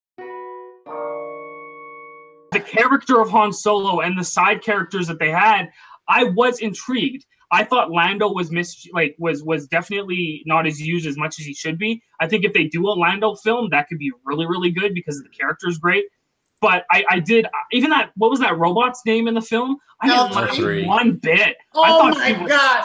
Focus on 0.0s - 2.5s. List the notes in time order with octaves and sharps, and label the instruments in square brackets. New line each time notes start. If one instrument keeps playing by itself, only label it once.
[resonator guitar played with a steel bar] F#4 B4
[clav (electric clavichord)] D#3 F3 A#3 [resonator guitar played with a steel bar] D4 [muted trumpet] C#6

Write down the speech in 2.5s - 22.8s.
the character of Han Solo and the side characters that they had, I was intrigued. I thought Lando was mis like was was definitely not as used as much as he should be. I think if they do a Lando film, that could be really really good because the character is great. But I, I did even that. What was that robot's name in the film? I didn't like L3. one bit. I Oh thought my she was God.